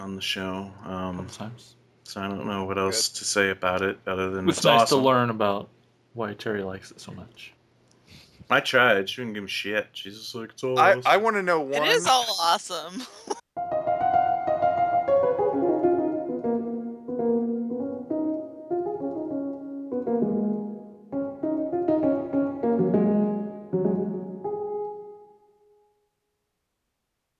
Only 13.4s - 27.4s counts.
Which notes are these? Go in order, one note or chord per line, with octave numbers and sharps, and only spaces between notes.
F5
D#5
F5
F#5
F5
D#5
F5
F5
F5
C#5
B4
G#4
C#4
F4
D#4
F4
D#4
B3
A#3
B3
A#3
B3
C#4
D#4
F4
G#4
C#4
D#4
C#4
B3
A#3
G#3
C#4
D#4
F4
D#4
C#4
C#4
A#3
F#3
G#3
F#3
G#3
G#4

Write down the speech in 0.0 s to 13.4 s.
on the show, um, Sometimes so I don't know what else to say about it other than it's, it's, nice awesome. to learn about why Terry likes it so much. I tried. She wouldn't give me shit. She's just like, it's all I, awesome. I want to know one. It is all awesome.